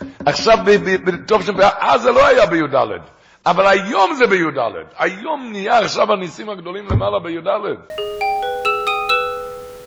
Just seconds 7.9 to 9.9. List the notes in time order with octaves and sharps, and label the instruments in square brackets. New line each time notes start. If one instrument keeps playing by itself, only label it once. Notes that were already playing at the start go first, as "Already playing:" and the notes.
Already playing: [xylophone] D#5
G#4
G5
B4
G#4 E6 E7
G5 D#6 D#7
B4 E6 E7